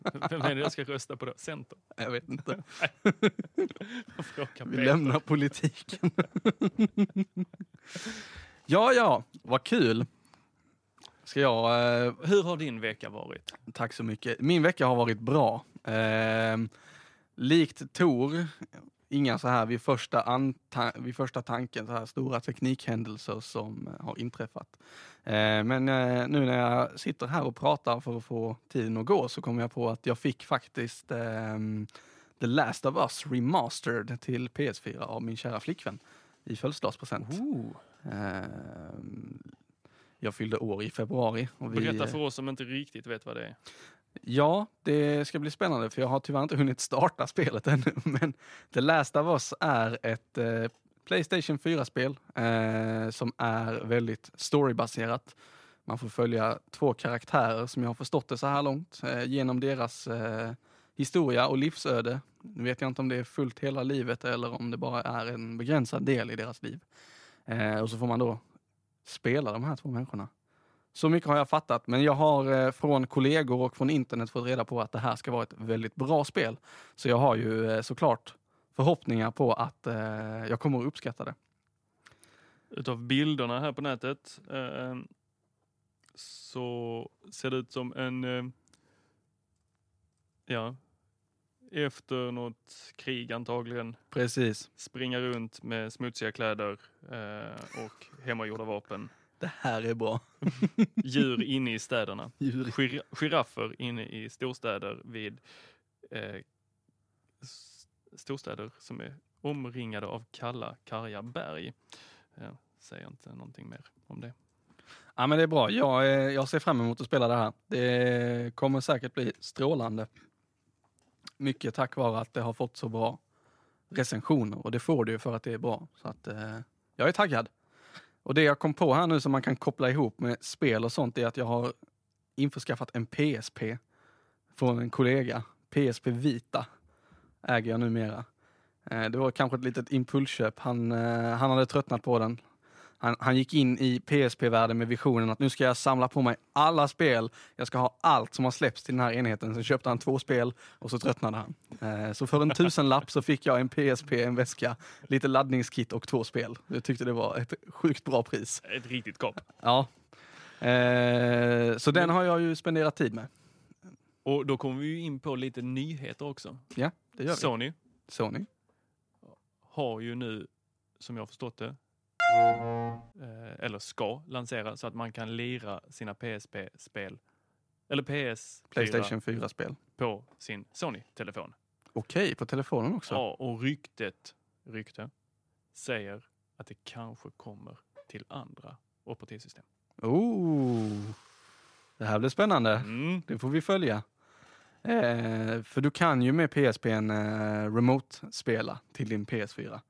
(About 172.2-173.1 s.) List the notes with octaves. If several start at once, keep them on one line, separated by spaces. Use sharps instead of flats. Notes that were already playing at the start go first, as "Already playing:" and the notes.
Already playing: F5
A#2
A#2